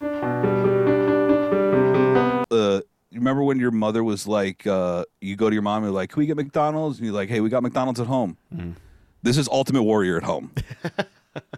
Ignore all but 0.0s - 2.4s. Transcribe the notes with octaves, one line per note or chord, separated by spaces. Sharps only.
D4
B2
G3
G3
D4
D4
D4
G3
C3
C3
B3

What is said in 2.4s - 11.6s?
Uh, you remember when your mother was like, uh, you go to your mom and you're like, "Can we get McDonald's?" And you're like, "Hey, we got McDonald's at home." This is Ultimate Warrior at home.